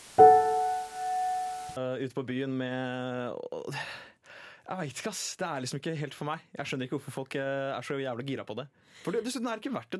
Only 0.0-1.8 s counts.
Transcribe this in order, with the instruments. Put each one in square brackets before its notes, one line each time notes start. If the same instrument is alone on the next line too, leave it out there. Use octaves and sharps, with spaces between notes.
[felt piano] A4 F#5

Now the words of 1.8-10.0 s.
ute på byen med Jeg veit ikke, ass. Det er liksom ikke helt for meg. Jeg skjønner ikke hvorfor folk eh, er så jævla gira på det. For det, dessuten er det ikke verdt det.